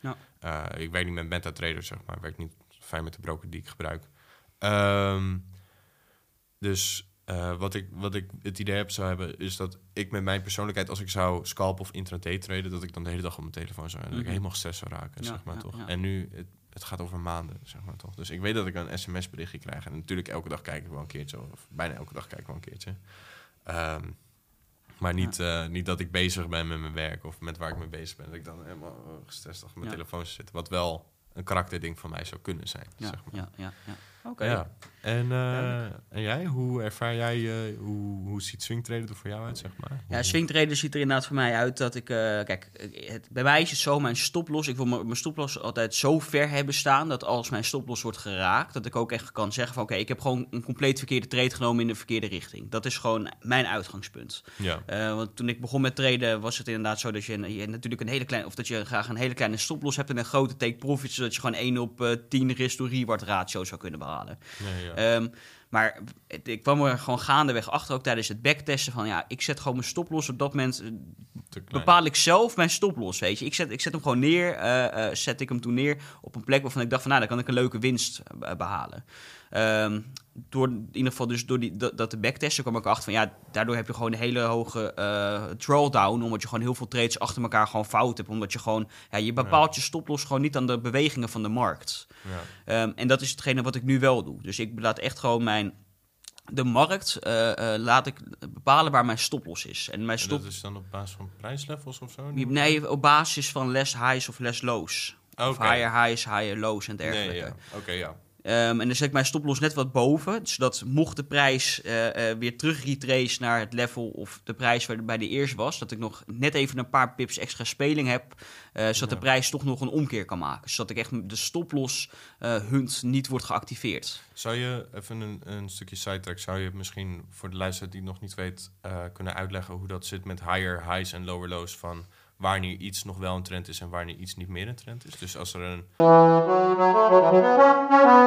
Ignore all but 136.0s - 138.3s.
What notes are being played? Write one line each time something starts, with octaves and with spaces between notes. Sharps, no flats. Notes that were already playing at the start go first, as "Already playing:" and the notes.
Already playing: E3
F#3
F#3
A3
F#3
E3
F#3
B3
C#4
C#4
B3